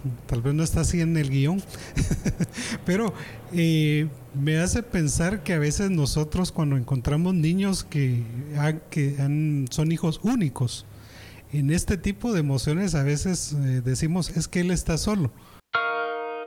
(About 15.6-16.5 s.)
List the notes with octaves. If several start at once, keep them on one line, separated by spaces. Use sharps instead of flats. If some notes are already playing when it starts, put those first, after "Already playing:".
D#4 A#4 F5 C#6 F6